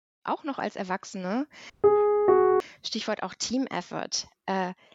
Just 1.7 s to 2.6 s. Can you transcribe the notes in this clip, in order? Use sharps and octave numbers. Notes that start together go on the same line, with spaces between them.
G#4
F#4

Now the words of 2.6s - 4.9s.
Stichwort auch Team Effort, äh,